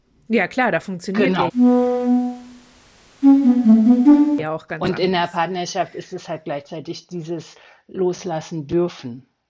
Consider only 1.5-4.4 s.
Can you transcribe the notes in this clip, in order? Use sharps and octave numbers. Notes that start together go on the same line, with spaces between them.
B3
C#4
B3
A3
B3
D4